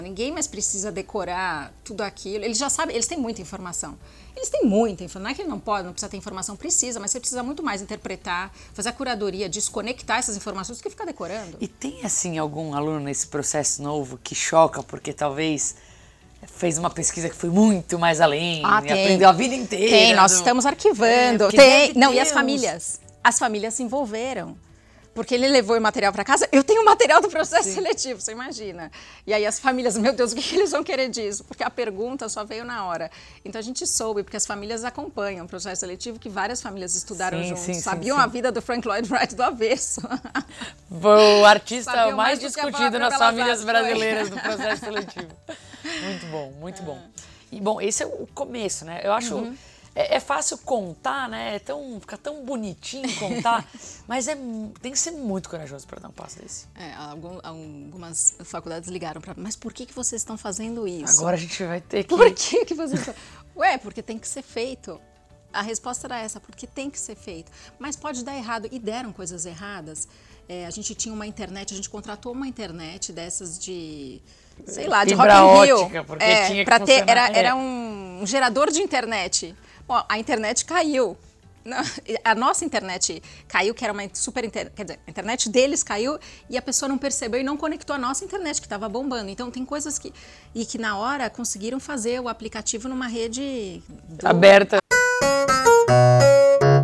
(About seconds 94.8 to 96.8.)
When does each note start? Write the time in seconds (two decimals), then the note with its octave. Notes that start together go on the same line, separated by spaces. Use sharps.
94.91 B4
95.22 C#4
95.48 C4
95.65 A#4
95.88 B2
96.20 C#4
96.61 C#2